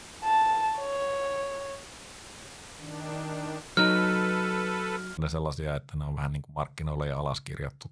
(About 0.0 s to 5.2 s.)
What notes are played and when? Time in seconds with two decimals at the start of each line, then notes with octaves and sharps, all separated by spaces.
0.25 A5
0.79 C#5
2.77 D#3 D4
3.77 F#3 D#4 A4 B4 F6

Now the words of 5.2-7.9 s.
ne sellaisia, että ne on vähän niin kuin markkinoille ja alaskirjattu